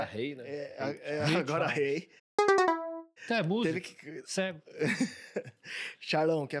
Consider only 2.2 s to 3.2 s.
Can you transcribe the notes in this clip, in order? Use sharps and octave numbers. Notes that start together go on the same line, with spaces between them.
G#4
G4
F#4
E4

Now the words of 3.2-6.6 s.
Tá, é música. Que... Cego. Charlão, quer